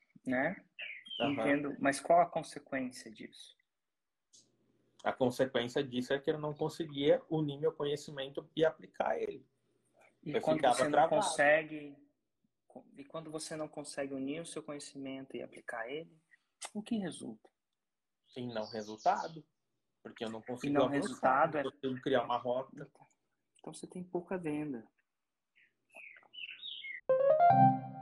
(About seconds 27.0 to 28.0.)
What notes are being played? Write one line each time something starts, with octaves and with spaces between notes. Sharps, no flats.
C5
C#5
D#5
F5
C3 D#3 G3 C4 G5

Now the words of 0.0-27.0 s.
né? Aham. Entendo, mas qual a consequência disso? A consequência disso é que eu não conseguia unir meu conhecimento e aplicar ele. E Eu quando você não travado. consegue. E quando você não consegue unir o seu conhecimento e aplicar ele, o que resulta? Em não resultado. Porque eu não consigo não avançar, resultado não é- consigo criar uma rota. Então você tem pouca venda.